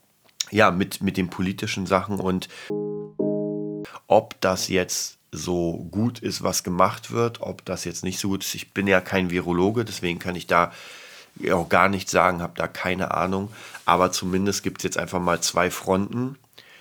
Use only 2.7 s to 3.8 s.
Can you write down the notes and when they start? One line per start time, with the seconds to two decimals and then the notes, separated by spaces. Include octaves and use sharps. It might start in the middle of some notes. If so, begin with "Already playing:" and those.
Already playing: D#3 G#3
3.19 D#3 G#3 D#4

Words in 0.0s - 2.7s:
ja, mit, mit den politischen Sachen und